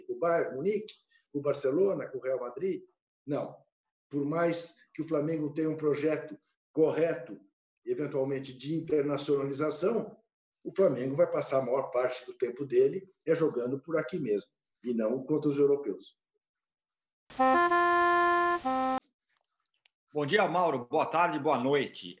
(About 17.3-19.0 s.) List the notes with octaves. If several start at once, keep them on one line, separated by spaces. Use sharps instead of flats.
C4
F4
F4
C4